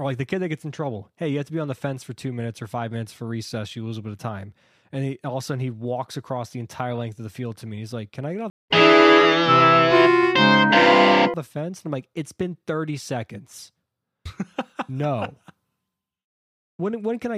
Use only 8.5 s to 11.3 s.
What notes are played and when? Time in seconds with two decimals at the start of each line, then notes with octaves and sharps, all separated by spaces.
8.73 E3 D4 E4 G#4
9.48 C3 E6
9.92 F4 F#4
10.36 C#3 G#3 D#4 C5
10.73 G2 C3 F4 B4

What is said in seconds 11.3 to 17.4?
the fence? And I'm like, It's been 30 seconds. no. When, when can I